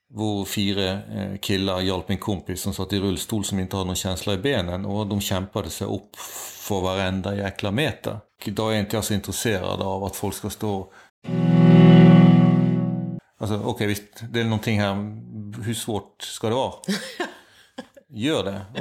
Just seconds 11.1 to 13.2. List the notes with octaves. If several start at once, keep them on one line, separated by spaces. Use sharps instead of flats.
B2 E3 F#3